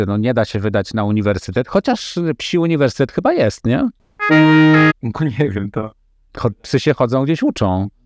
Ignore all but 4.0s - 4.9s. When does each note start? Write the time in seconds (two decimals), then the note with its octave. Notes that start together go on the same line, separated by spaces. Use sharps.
4.21 G#4
4.30 D#3 A#4
4.75 G#4